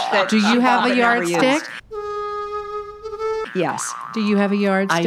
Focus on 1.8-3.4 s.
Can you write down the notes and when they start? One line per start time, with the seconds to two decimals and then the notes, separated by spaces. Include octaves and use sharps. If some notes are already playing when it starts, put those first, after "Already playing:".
1.91 A4
1.95 G#4
3.02 A4
3.11 G#4
3.18 A4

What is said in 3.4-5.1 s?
Yes. Do you have a yardstick?